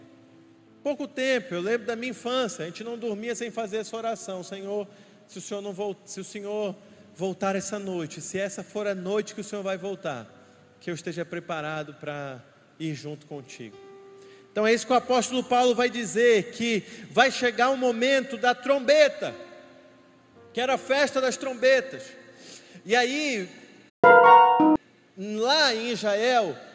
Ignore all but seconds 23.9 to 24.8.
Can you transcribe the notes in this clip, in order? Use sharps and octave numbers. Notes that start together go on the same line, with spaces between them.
A#4 B4 F5 B5
F#5 A#5 C#6
D#4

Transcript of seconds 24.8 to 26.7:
lá em Israel,